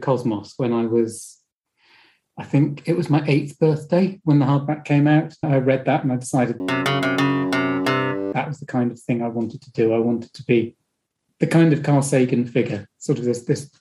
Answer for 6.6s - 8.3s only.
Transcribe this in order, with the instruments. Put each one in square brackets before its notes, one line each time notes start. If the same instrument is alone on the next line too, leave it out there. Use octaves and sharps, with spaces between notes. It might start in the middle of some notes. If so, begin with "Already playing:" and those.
Already playing: [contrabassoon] F#2
[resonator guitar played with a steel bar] C3
C#3
C3
C#3
C3
[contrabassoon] G2 [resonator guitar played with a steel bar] C3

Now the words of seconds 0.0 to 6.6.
Cosmos when I was, I think it was my eighth birthday when the hardback came out. I read that and I decided